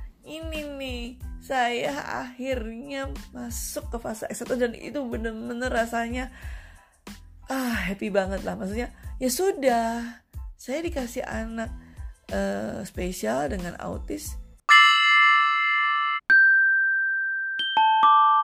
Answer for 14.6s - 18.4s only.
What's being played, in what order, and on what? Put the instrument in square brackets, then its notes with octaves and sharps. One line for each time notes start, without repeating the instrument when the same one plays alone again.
[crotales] D6 E6 A6 C7 F#7
[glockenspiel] G6
G7
A5
D6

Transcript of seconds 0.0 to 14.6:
ini nih. Saya akhirnya masuk ke fase acceptance dan itu bener-bener rasanya ah happy banget lah. Maksudnya ya sudah. Saya dikasih anak uh, spesial dengan autis